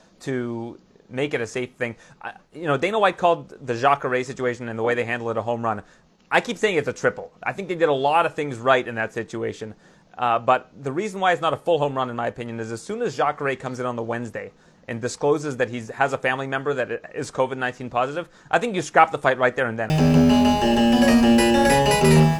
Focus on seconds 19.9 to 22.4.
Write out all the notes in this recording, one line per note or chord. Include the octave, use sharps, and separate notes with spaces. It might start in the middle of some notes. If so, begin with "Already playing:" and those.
Already playing: D#3
E2
E2
G#3
G#3
A#2
A#2
B3
C#5
A#3 D#5
A#2
A#2 B4
C#4
C#5
C#3 B4
G#3
B4
D#2 B4
A#4
E3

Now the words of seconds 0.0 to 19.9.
to make it a safe thing. I, you know, Dana White called the Jacare situation and the way they handled it a home run. I keep saying it's a triple. I think they did a lot of things right in that situation. Uh, but the reason why it's not a full home run, in my opinion, is as soon as Jacare comes in on the Wednesday and discloses that he has a family member that is COVID 19 positive, I think you scrap the fight right there and then.